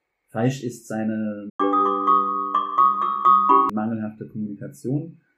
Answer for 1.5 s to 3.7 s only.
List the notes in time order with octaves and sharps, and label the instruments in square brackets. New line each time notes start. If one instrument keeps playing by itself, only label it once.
[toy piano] D4 G4 B4 D6
D#6
C6 D6
C#6 D#6
C6 D6
C#6 D#6
D6 E6
C#6 D#6
C#4 E4 G4 B5 C#6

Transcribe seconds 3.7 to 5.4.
mangelhafte Kommunikation,